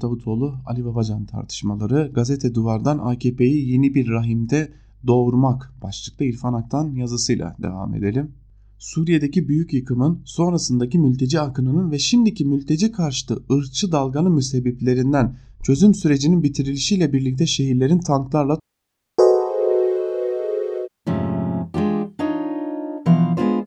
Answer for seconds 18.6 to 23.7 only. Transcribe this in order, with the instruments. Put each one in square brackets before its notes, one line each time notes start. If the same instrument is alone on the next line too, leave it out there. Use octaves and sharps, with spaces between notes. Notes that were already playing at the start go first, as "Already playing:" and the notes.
[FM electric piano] F#4 G#4 A4 B4 C5 D#5
[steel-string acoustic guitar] F2 G#2 C3 F3 A3 C#4
G#3 D4 F4 G4
D4 D#4 F4 C#5 D#5
B2 E3 F3 C5 F5
G#3 B3 C4 D4 F4 C5